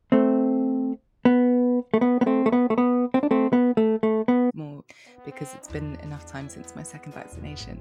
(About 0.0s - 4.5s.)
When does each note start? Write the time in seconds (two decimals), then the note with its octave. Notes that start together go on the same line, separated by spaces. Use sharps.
0.12 A3 C4
1.25 B3
1.94 A3
2.01 B3
2.21 B3
2.26 A3 C4
2.46 A3
2.52 B3
2.70 A3
2.78 B3
3.14 C4
3.23 D4
3.31 A3 C4
3.53 B3
3.77 A3
4.03 A3
4.28 B3